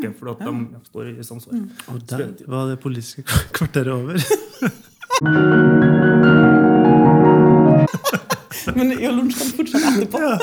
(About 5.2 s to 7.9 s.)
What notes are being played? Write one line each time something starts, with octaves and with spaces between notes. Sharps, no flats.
D#3 F#6
F#3 F6
A#3 F#6
D#3
D#3 G#6
F#3 F#6
A#3
D#3 F6
F5
D#3 F#5
F#3
F#5
A#3
D#3 G#5
D#3 A#5
F#3
A#5
A#3
D#3 F5
C#3 D#5